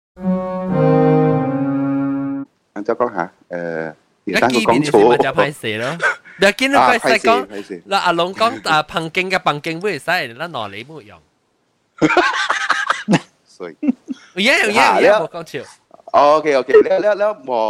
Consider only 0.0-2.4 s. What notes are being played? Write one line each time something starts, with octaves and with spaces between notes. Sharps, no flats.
F#3
D#3 C4
C#3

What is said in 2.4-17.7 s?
安怎讲下？诶，一等佢讲见面就错，歹势咯。你见到佢使讲，拍摄。嗱阿龙讲啊，碰径嘅碰径会使，嗱攞你冇用。所以，有有有，冇講笑。OK OK，了了了，冇